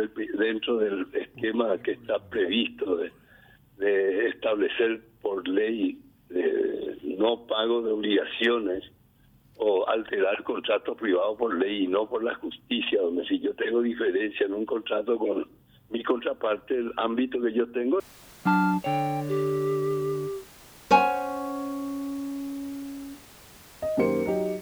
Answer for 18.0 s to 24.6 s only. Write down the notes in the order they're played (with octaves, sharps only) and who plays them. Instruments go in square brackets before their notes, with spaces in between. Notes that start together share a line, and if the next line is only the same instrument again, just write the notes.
[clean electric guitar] F#3 D4 A5 [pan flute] F6
[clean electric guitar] D3 C#5 [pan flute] G5
[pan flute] G4
[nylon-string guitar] C#4 C5 C#5 F#5 G#5
[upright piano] D#5
F#2 D#3 A#3 G4 C5 C#7
F#3 D#4 G4